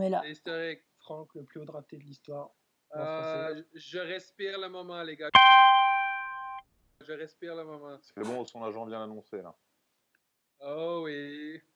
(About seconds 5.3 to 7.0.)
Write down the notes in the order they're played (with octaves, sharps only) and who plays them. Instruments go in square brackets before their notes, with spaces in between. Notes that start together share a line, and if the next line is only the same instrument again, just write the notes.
[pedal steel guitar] G5 C6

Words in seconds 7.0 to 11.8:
Je respire le moment. C'est bon, son agent vient l'annoncer là. Oh oui.